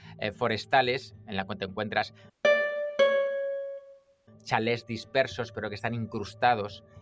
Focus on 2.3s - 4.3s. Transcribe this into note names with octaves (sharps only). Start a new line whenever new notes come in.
D5
C#5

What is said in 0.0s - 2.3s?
eh, forestales, en la que te encuentras